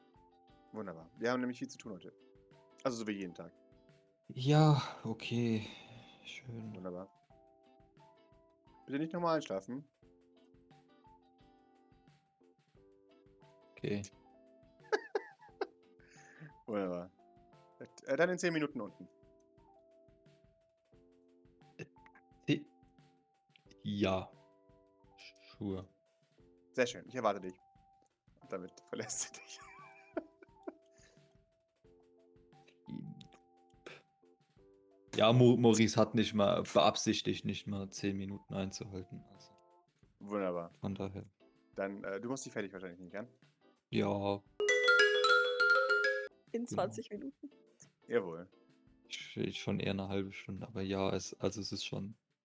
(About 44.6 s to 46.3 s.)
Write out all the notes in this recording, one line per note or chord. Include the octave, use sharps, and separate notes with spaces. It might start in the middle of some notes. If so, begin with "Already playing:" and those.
Already playing: G#4
B4 B6
B4 F6
G#4 G#6
B4
E6
B4 F6
B4
G#4 F6
F6
C5 E6
G#4 F6
C5 G#6